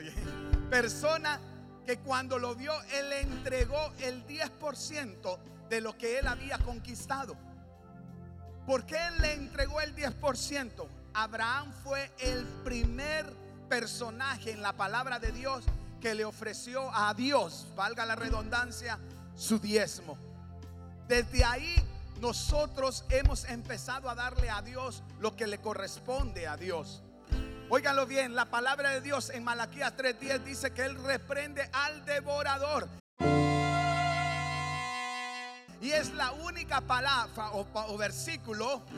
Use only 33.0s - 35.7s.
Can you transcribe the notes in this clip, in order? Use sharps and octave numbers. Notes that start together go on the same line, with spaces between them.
F2 D3 B3 F5 C6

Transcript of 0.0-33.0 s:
persona que cuando lo vio, él entregó el 10% de lo que él había conquistado. ¿Por qué él le entregó el 10%? Abraham fue el primer personaje en la palabra de Dios que le ofreció a Dios, valga la redundancia, su diezmo. Desde ahí nosotros hemos empezado a darle a Dios lo que le corresponde a Dios. Óiganlo bien, la palabra de Dios en Malaquías 3:10 dice que Él reprende al devorador.